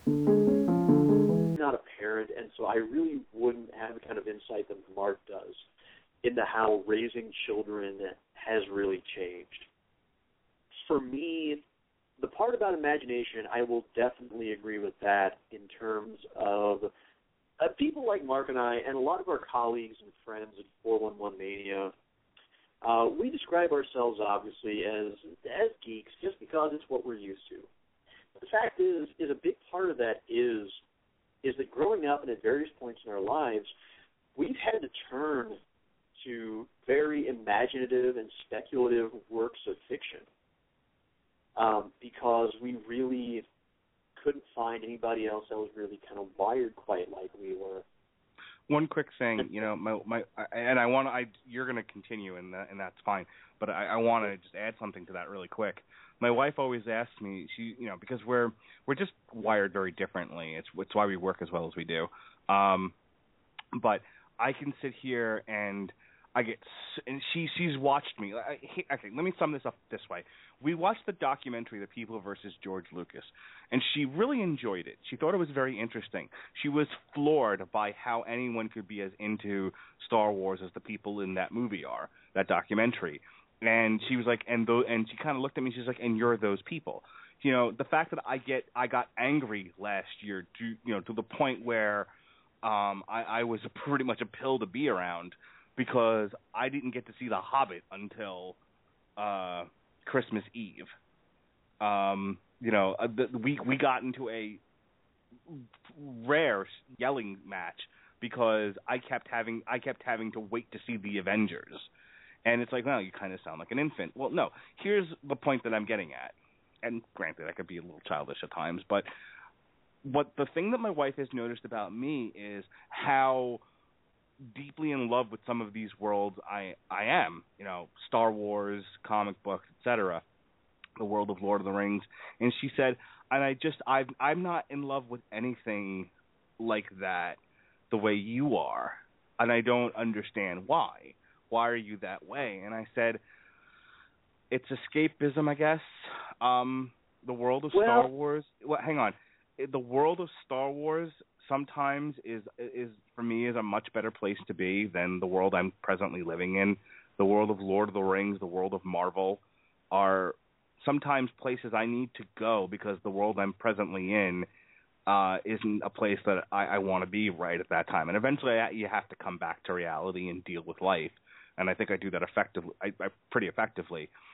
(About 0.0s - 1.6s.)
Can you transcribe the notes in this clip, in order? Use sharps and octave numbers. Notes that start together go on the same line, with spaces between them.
D3
G#3
C#4
F3
D3
G#3
E3